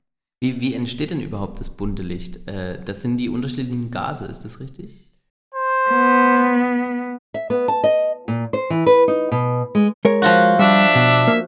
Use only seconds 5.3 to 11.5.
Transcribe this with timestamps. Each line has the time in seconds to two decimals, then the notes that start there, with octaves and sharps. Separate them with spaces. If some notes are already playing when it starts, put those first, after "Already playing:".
5.54 C5
5.90 B3
7.34 E5
7.50 B3
7.68 A5
7.84 D#5
8.28 A#2
8.53 C5
8.70 E3
8.86 B4
9.08 D#4
9.32 B2
9.75 G#3
10.05 G#3 A#4 C#5
10.22 F3 F4 F#4
10.59 G3 D4 E5
10.95 B2
11.28 A#3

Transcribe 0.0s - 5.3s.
wie, wie entsteht denn überhaupt das bunte Licht? Äh, das sind die unterschiedlichen Gase, ist das richtig?